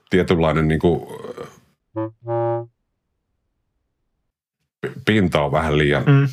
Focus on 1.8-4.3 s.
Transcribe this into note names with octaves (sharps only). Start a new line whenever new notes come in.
A2
A#2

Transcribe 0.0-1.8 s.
tietynlainen niin kuin,